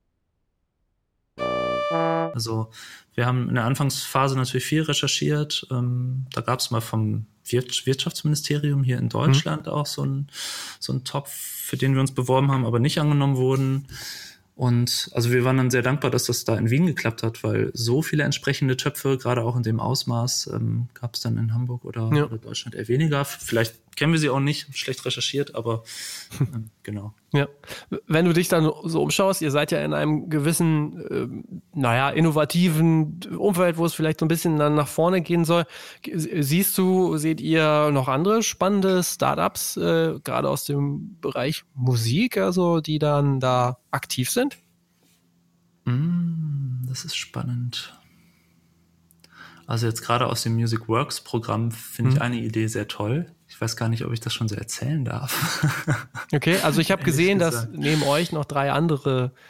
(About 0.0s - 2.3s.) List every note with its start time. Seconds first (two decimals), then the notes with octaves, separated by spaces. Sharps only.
1.38 B1 D5
1.91 E3